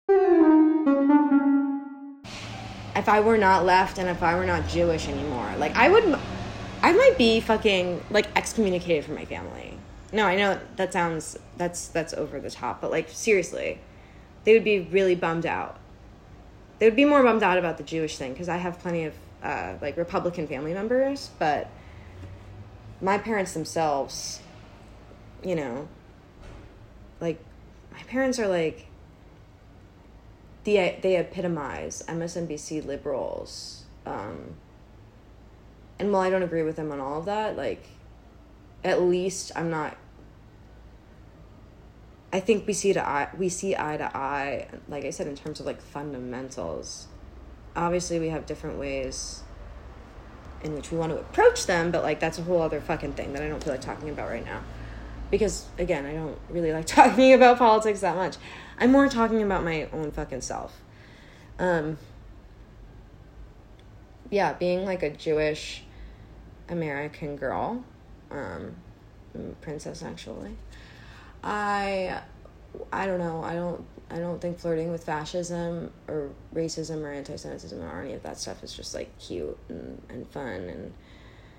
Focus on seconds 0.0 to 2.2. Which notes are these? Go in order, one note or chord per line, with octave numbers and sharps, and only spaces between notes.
G4
F#4
F4
E4
D#4
C#4
D4
C#4